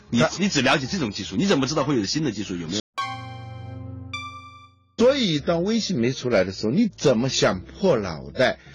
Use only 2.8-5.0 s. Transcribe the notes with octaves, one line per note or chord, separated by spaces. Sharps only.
F#2 A#2 C4 G5 C6 C#6
D6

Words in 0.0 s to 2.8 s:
你你只了解这种技术，你怎么知道会有新的技术有没有？